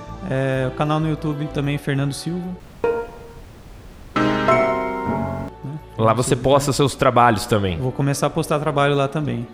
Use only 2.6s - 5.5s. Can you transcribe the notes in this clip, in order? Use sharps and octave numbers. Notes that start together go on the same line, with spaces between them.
A#4
C3 G3 G#3 D#4 A#4 E6
C4 F#4 E5 C6 C#7
F#1 A3 C#4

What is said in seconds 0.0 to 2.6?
é, o canal no YouTube também, Fernando Silva.